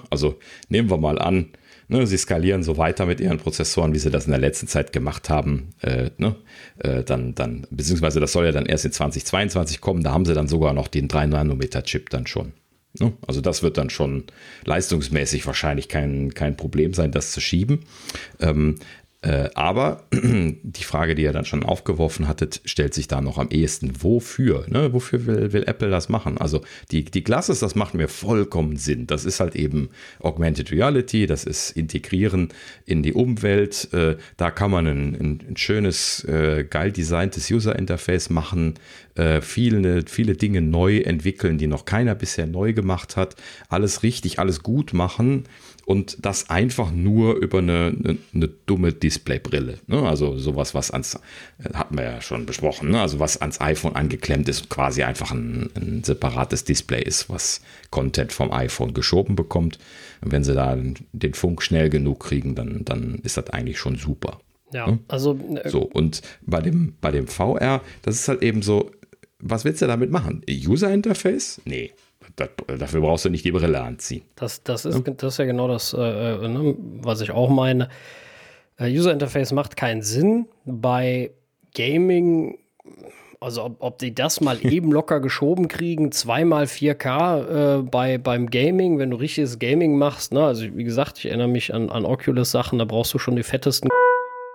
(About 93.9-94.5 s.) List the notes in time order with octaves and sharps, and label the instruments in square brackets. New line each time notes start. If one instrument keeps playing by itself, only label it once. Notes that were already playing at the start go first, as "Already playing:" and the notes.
Already playing: [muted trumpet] B4